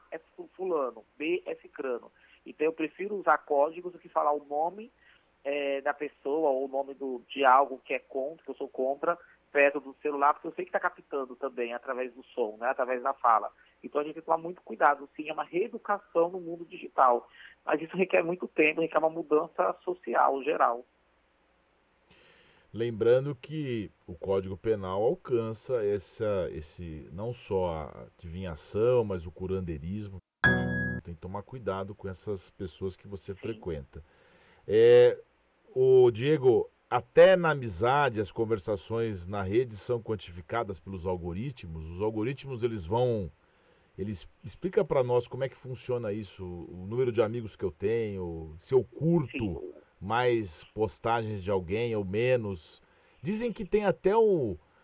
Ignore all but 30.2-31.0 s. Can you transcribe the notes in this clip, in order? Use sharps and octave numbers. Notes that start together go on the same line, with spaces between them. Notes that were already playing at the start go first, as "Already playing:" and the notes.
E2 B2 F#3 G#6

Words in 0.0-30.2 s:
é fulano, B é cicrano. Então, eu prefiro usar códigos do que falar o nome é, da pessoa ou o nome do, de algo que é contra, que eu sou contra, perto do celular, porque eu sei que está captando também através do som, né, através da fala. Então a gente tem que tomar muito cuidado, sim, é uma reeducação no mundo digital. Mas isso requer muito tempo, requer uma mudança social geral. Lembrando que o Código Penal alcança essa, esse não só a adivinhação, mas o curandeirismo.